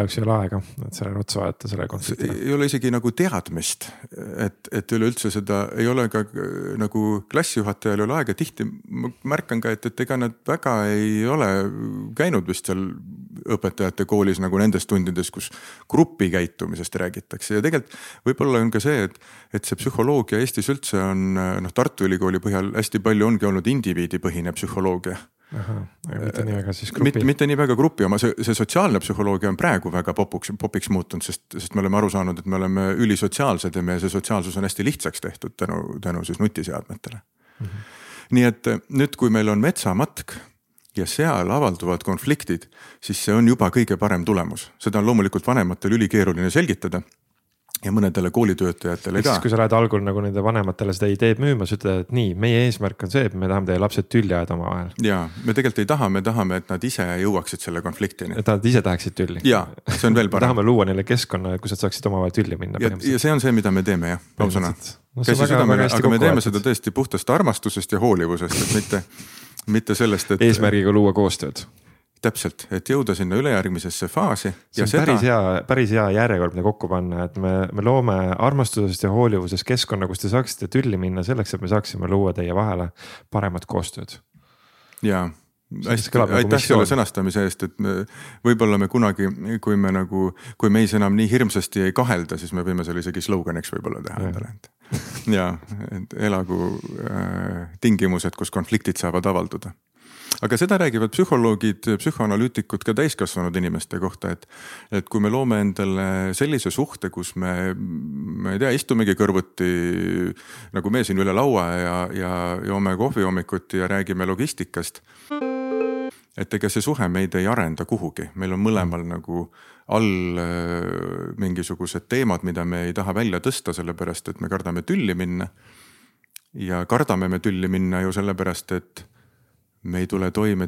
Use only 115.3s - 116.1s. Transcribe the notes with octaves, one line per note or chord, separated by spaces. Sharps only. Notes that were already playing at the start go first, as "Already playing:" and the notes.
D4
C4 A#4
A4
A#4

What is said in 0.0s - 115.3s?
jaoks ei ole aega, et sellele otsa vaadata, selle konfliktile. ei ole isegi nagu teadmist, et, et üleüldse seda ei ole ka nagu klassijuhatajal ei ole aega, tihti ma märkan ka, et, et ega nad väga ei ole käinud vist seal õpetajate koolis nagu nendes tundides, kus grupi käitumisest räägitakse ja tegelikult võib-olla on ka see, et, et see psühholoogia Eestis üldse on noh, Tartu Ülikooli põhjal hästi palju ongi olnud indiviidipõhine psühholoogia mitte nii väga siis grupi. mitte, mitte nii väga grupi oma, see, see sotsiaalne psühholoogia on praegu väga popuks, popiks muutunud, sest, sest me oleme aru saanud, et me oleme ülisotsiaalsed ja meie see sotsiaalsus on hästi lihtsaks tehtud tänu, tänu siis nutiseadmetele mm. -hmm. nii et nüüd, kui meil on metsamatk ja seal avalduvad konfliktid, siis see on juba kõige parem tulemus, seda on loomulikult vanematel ülikeeruline selgitada ja mõnedele koolitöötajatele ka. kui sa lähed algul nagu nende vanematele seda ideed müüma, sa ütled, et nii, meie eesmärk on see, et me tahame teie lapsed tülli ajada omavahel. ja me tegelikult ei taha, me tahame, et nad ise jõuaksid selle konfliktini. et nad ise tahaksid tülli. ja, see on veel parem tahame luua neile keskkonna, kus nad saaksid omavahel tülli minna. ja, ja see on see, mida me teeme jah, ausõna käsi südamele, aga me teeme seda tõesti puhtast armastusest ja hoolivusest, et mitte, mitte sellest, et. eesmärgiga luua koostööd täpselt, et jõuda sinna ülejärgmisesse faasi. see on seda... päris hea, päris hea järjekord, mida kokku panna, et me, me loome armastusest ja hoolivusest keskkonna, kus te saaksite tülli minna selleks, et me saaksime luua teie vahele paremat koostööd. ja hästi, nagu aitäh selle sõnastamise eest, et me võib-olla me kunagi, kui me nagu, kui meis enam nii hirmsasti ei kahelda, siis me võime selle isegi sloganiks võib-olla teha endale, et. ja, et elagu äh, tingimused, kus konfliktid saavad avalduda aga seda räägivad psühholoogid, psühhoanalüütikud ka täiskasvanud inimeste kohta, et. et kui me loome endale sellise suhte, kus me, ma ei tea, istumegi kõrvuti nagu me siin üle laua ja, ja joome kohvi hommikuti ja räägime logistikast.